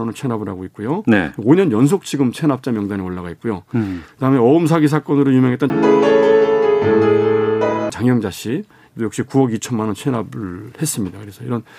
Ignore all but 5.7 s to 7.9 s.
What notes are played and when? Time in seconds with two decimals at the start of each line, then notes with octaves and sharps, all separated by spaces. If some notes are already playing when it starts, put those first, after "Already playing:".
Already playing: C#3 E3 A3 A4
5.82 G#4 B4
6.02 A4 C#5
6.23 A4
6.42 A4
6.62 G#4
6.82 A2 G#3 A4
7.02 G#4
7.22 A4
7.41 A4
7.61 B4 D#5